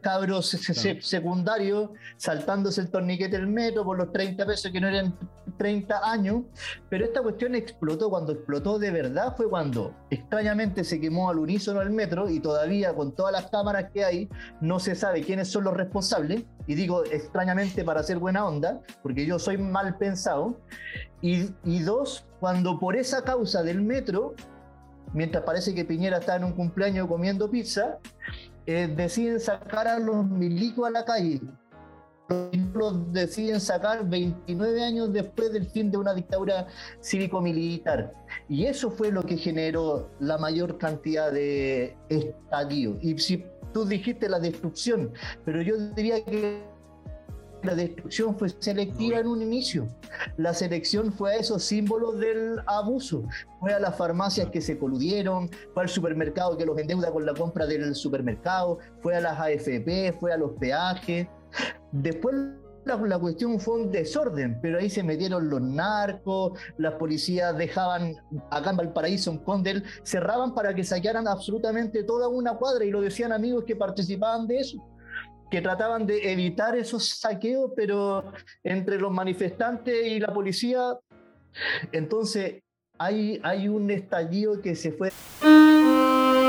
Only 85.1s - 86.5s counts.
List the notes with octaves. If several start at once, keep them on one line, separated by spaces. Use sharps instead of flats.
D#4
C4